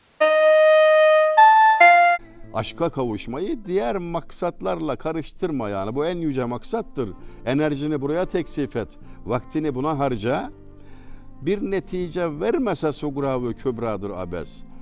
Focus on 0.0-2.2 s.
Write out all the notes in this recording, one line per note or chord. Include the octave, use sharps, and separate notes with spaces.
D#5
A5
F5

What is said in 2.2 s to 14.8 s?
aşka kavuşmayı diğer maksatlarla karıştırma yani. Bu en yüce maksattır. Enerjini buraya teksif et, vaktini buna harca bir netice vermese sugra ve kübradır abes.